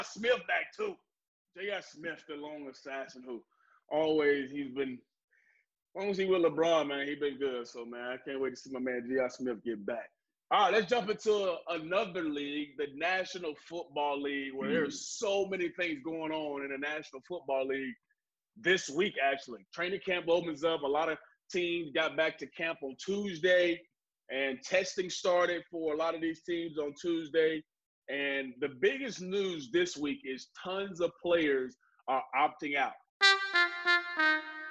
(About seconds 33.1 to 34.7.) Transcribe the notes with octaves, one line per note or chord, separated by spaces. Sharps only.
G4
F4
F4
D#4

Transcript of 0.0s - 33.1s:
Smith back too. J.R. Smith, the long assassin who always he's been as long as he with LeBron, man, he been good. So man, I can't wait to see my man J.R. Smith get back. All right, let's jump into another league, the National Football League, where mm. there's so many things going on in the National Football League this week, actually. Training camp opens up. A lot of teams got back to camp on Tuesday, and testing started for a lot of these teams on Tuesday. And the biggest news this week is tons of players are opting out.